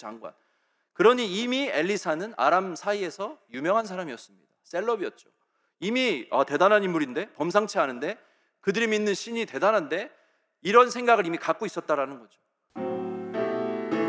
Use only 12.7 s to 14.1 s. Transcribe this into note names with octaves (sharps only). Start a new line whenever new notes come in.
A2 F#3 C4
B2 A3 E4 G4
E3 A3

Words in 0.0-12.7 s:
장관. 그러니 이미 엘리사는 아람 사이에서 유명한 사람이었습니다. 셀럽이었죠. 이미 어, 대단한 인물인데 범상치 않은데 그들이 믿는 신이 대단한데 이런 생각을 이미 갖고 있었다라는 거죠.